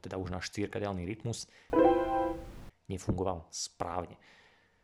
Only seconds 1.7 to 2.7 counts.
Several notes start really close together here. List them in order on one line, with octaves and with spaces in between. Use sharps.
B4 E4 C5 F4 G5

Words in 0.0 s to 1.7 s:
Teda už náš cirkadiálny rytmus